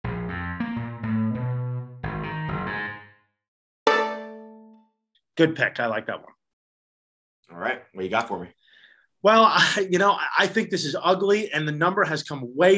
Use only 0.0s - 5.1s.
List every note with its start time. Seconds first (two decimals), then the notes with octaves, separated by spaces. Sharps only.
0.04 A#1
0.28 F2
0.60 A#3
0.76 A#2
1.03 A2
1.35 B2
2.03 G#1
2.23 D#3
2.48 F#1
2.66 G#2
3.87 A3 A4 D5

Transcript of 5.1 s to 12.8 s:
good pick. I like that one. All right. What you got for me? Well, I, you know, I think this is ugly, and the number has come way